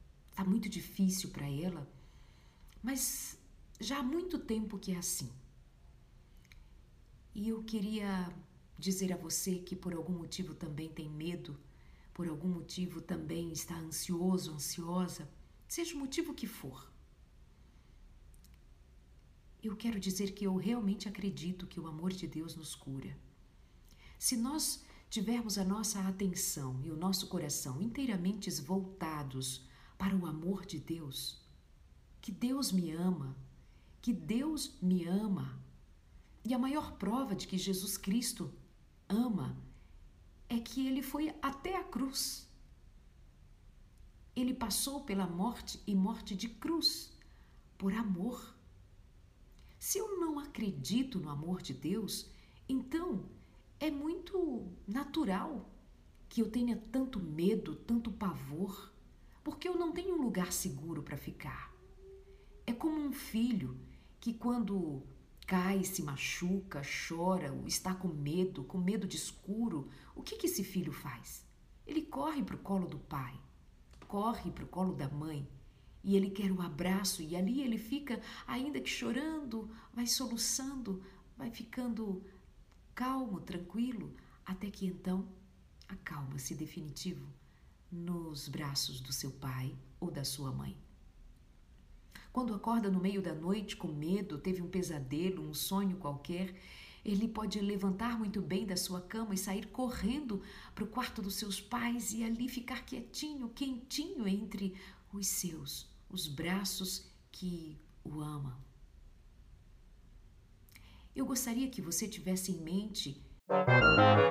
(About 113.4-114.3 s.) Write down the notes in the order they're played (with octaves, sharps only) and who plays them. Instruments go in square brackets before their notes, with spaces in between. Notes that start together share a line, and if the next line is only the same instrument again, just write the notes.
[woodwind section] G2 D3 F#3
[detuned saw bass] B2 [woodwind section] G3 C5
[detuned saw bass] A1 [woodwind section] D#2 F6
[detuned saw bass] G#2 [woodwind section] F3 C4
[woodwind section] C#3 E3